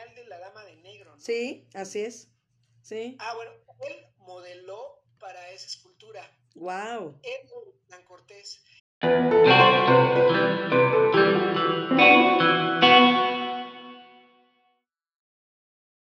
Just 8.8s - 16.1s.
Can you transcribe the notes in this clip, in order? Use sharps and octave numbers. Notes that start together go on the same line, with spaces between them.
E2 B4
A4
C3 G3 C4 F#4
C5
C3 B4
B4
E3 G3
C3 B4
A4
E3 G3 G4
F#4
E3
C4
B3 D4 F#4
E4
F#4
E3
B3 F#4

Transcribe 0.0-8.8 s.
el de la Dama de Negro, ¿no? Sí, así es. Sí. Ah, bueno, él modeló para esa escultura. Wow. Hernán Cortés.